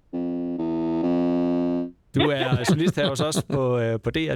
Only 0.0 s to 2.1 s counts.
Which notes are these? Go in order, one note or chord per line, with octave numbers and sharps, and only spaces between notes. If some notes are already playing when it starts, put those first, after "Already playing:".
F2
E2
F2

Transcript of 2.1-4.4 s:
du er journalist her hos os på, øh, på DR.